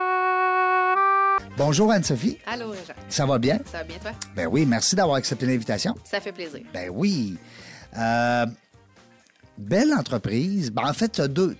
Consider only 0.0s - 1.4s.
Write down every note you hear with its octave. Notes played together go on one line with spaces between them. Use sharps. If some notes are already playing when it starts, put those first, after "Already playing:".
Already playing: F#4
G4